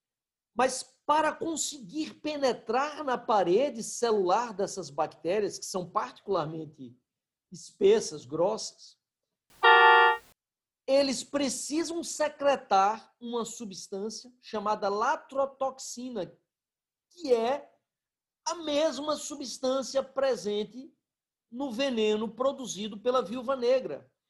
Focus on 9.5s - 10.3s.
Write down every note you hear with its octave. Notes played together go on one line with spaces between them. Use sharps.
F#4 G4 A#4 A5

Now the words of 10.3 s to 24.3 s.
eles precisam secretar uma substância chamada latrotoxina, que é a mesma substância presente no veneno produzido pela viúva negra.